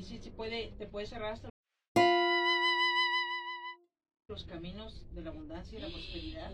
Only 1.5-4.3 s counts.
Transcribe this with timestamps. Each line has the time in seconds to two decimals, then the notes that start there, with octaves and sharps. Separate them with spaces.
1.96 F4 B5